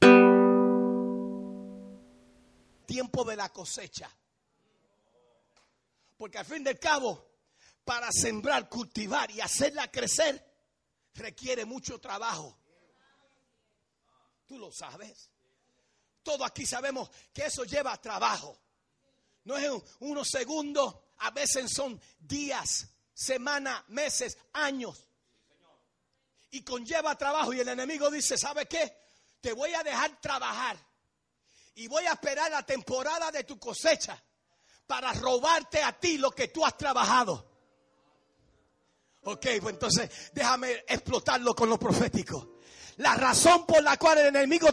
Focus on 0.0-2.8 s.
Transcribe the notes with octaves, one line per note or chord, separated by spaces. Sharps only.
G3 B3